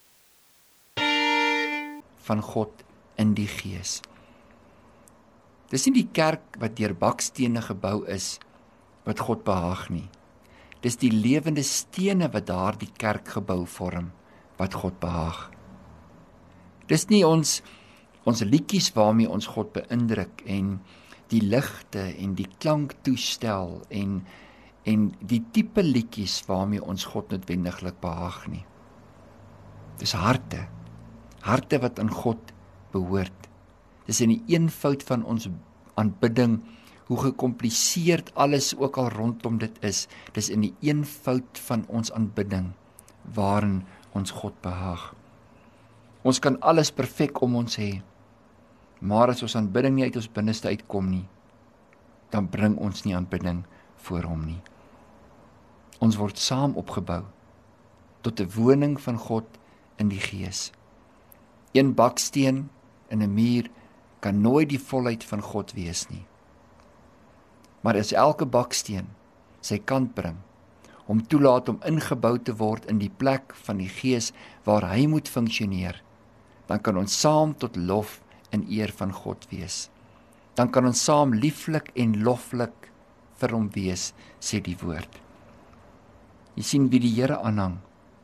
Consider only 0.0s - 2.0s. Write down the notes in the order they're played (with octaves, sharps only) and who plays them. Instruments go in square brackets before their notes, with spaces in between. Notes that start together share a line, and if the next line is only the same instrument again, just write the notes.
[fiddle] D4 [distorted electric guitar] A#4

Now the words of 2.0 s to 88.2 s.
van God in die Gees. Dis nie die kerk wat deur bakstene gebou is wat God behaag nie. Dis die lewende stene wat daardie kerk gebou vorm wat God behaag. Dis nie ons ons liedjies waarmee ons God beïndruk en die ligte en die klanktoestel en en die tipe liedjies waarmee ons God noodwendiglik behaag nie. Dis harte. Harte wat aan God behoort. Dis in die eenvoud van ons aanbidding hoe gekompliseerd alles ook al rondom dit is. Dis in die eenvoud van ons aanbidding waarin ons God behaag. Ons kan alles perfek om ons hê. Maar as ons aanbidding nie uit ons binneste uitkom nie, dan bring ons nie aanbidding voor hom nie. Ons word saam opgebou tot 'n woning van God in die Gees. Een baksteen in 'n muur kan nooit die volheid van God wees nie. Maar as elke baksteen sy kant bring, hom toelaat om ingebou te word in die plek van die Gees waar hy moet funksioneer, dan kan ons saam tot lof en eer van God wees. Dan kan ons saam lieflik en loflik vir hom wees, sê die woord. Jy sien wie die Here aanhang,